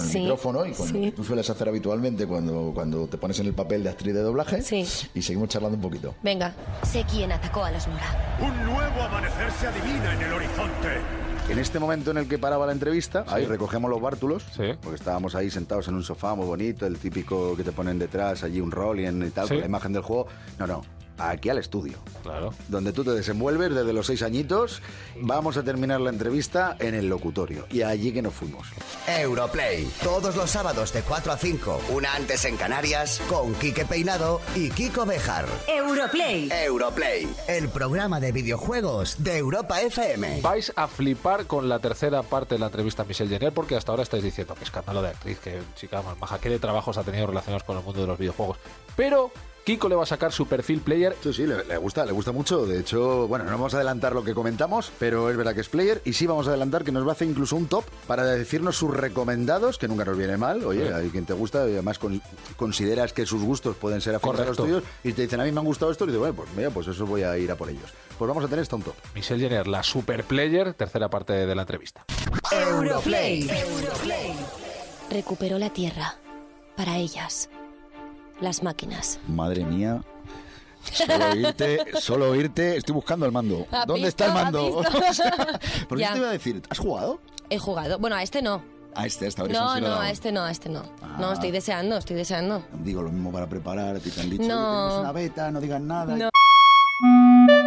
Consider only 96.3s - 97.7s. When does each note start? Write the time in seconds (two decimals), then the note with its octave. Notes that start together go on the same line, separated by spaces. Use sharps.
96.35 C#6
97.02 B3
97.48 D5